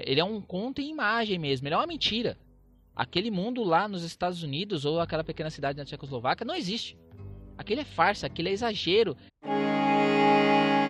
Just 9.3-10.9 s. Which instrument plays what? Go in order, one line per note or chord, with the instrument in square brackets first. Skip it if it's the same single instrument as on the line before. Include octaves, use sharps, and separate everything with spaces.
[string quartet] D#3 G#3 C#4 G#4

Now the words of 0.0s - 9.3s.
Ele é um conto em imagem mesmo, ele é uma mentira. Aquele mundo lá nos Estados Unidos ou aquela pequena cidade na Tchecoslováquia não existe. Aquele é farsa, aquele é exagero.